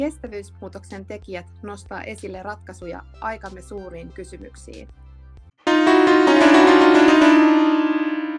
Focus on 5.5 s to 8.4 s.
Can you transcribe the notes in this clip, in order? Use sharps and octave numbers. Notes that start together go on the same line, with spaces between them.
D#4 F4
E4 F#4
D#4 F4
C#4 D#4
F4
D4 E4
E4 F#4
D#4 F4
D#4 F4
D4 E4
D#4 F4
D4 E4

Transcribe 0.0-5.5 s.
Kestävyysmuutoksen tekijät nostaa esille ratkaisuja aikamme suuriin kysymyksiin.